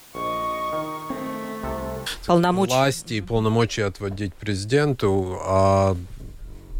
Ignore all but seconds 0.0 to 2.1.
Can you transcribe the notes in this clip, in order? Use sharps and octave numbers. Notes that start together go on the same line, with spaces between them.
A#1 D#5 C#6
D#3
A3 C4
C2 C3 A4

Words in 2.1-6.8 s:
полномочий. власти и полномочий отводить президенту, а